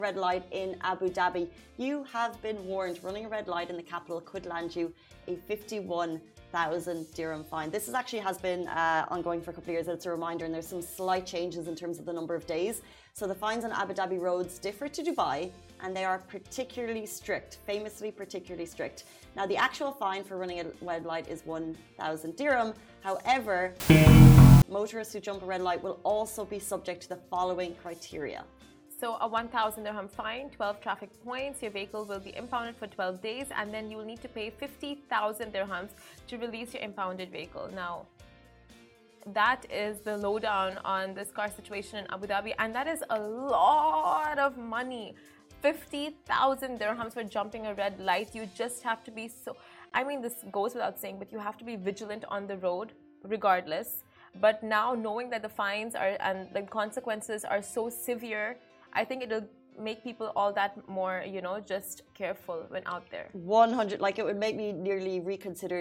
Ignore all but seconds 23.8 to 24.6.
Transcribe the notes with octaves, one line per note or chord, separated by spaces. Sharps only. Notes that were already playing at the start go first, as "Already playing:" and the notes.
D#3
F1
F1